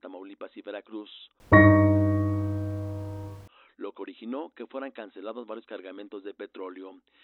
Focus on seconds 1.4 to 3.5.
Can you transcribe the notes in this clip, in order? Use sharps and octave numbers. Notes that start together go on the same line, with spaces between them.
G2 D#4 C#6 A#6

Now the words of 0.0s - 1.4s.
Tamaulipas y Veracruz,